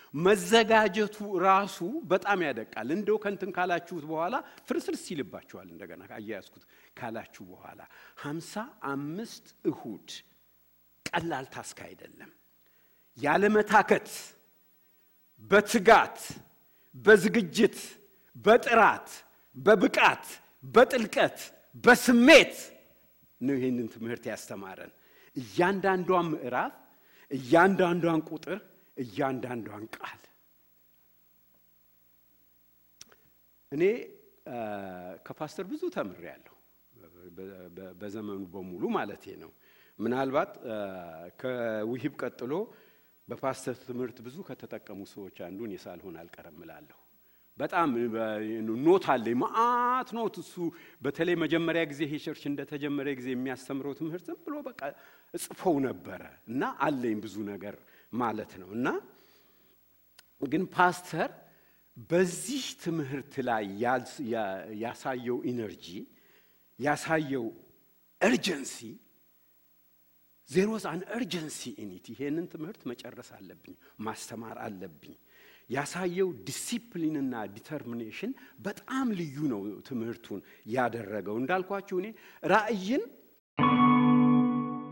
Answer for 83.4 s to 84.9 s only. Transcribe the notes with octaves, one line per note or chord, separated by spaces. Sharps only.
D3 B3 C#6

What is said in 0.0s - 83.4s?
መዘጋጀቱ ራሱ በጣም ያደቃል። እንደው ከንትን ካላችሁት በኋላ ፍርስርስ ይልባችኋል። እንደገና አያያዝኩት ካላችሁ በኋላ ሀምሳ አምስት እሁድ ቀላል ታስክ አይደለም። ያለመታከት በትጋት በዝግጅት በጥራት በብቃት በጥልቀት በስሜት ነው ይህንን ትምህርት ያስተማረን። እያንዳንዷን ምዕራፍ፣ እያንዳንዷን ቁጥር፣ እያንዳንዷን ቃል እኔ ከፓስተር ብዙ ተምሬያለሁ። በዘመኑ በሙሉ ማለቴ ነው። ምናልባት ከውሂብ ቀጥሎ በፓስተር ትምህርት ብዙ ከተጠቀሙ ሰዎች አንዱ እኔ ሳልሆን አልቀረም በጣም note አለኝ፣ መዓት note። እሱ በተለይ መጀመሪያ ጊዜ ይሄ church እንደተጀመረ ጊዜ የሚያስተምረው ትምህርት ዝም ብሎ በቃ እጽፈው ነበረ እና አለኝ ብዙ ነገር ማለት ነው። እና ግን ፓስተር በዚህ ትምህርት ላይ ያሳየው energy ያሳየው urgency an urgency in it ይሄንን ትምህርት መጨረስ አለብኝ፣ ማስተማር አለብኝ። ያሳየው discipline ና determination በጣም ልዩ ነው። ትምህርቱን ያደረገው እንዳልኳችሁ እኔ ራእይን